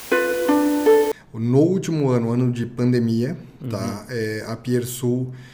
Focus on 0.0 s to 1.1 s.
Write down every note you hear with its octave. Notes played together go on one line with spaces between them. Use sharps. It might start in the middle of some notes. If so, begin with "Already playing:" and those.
F4 B4
D4
A4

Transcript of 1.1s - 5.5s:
No último ano, ano de pandemia, tá? uhum. tá? É, a Piersul,